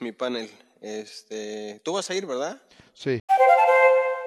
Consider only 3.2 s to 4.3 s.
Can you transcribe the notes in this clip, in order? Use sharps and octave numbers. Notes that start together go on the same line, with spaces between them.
G5
C5
F5
A5
C5